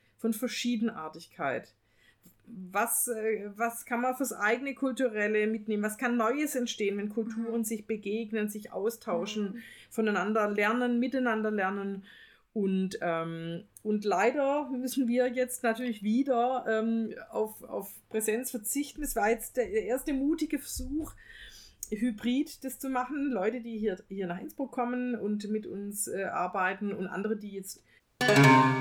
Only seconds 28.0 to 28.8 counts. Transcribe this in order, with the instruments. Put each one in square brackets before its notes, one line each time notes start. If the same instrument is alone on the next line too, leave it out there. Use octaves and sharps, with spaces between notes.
[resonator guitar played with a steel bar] B3
G#3
C#3
C3